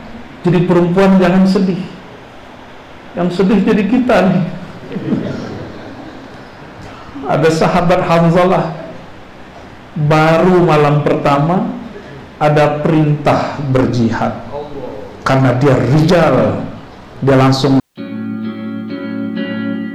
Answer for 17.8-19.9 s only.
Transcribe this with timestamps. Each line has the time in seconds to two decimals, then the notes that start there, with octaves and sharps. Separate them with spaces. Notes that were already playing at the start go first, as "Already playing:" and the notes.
17.97 A2 F#3 C#4
18.43 A2 F#3 C#4
18.90 A2 F#3 C#4
19.36 A2 F#3 C#4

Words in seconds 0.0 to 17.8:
jadi perempuan jangan sedih. Yang sedih jadi kita nih. Ada sahabat Hamzalah baru malam pertama ada perintah berjihad. Karena dia rijal dia langsung